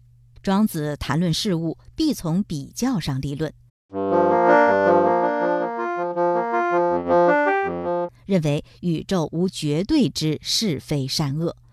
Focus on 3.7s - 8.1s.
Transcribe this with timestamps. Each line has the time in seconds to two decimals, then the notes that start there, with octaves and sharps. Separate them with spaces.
3.92 G2
4.11 F3
4.30 A#3
4.48 D4
4.67 G2
4.85 F3
5.04 A#3
5.22 D4
5.41 F3
5.60 A#3
5.78 F4
5.97 F3
6.15 F3
6.34 A#3
6.53 F4
6.72 F3
6.90 F2
7.09 F3
7.27 D4
7.46 G4
7.64 F2
7.83 F3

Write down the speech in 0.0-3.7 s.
庄子谈论事物，必从比较上立论，